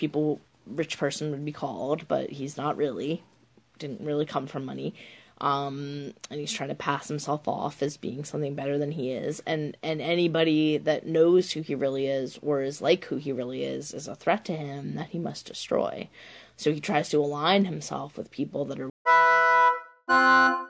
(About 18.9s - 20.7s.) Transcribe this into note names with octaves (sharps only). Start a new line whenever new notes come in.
B4 E5 B5
C4 F4 F#6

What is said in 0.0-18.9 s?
people rich person would be called, but he's not really. Didn't really come from money. Um, and he's trying to pass himself off as being something better than he is. And and anybody that knows who he really is or is like who he really is is a threat to him that he must destroy. So he tries to align himself with people that are